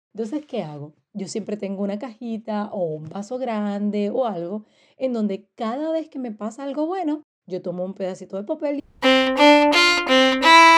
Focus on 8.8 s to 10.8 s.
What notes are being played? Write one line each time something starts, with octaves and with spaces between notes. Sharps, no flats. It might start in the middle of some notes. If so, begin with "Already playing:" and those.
C4
D4
F4
C4
E4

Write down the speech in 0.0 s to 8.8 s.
Entonces, ¿qué hago? Yo siempre tengo una cajita o un vaso grande o algo en donde cada vez que me pasa algo bueno, yo tomo un pedacito de papel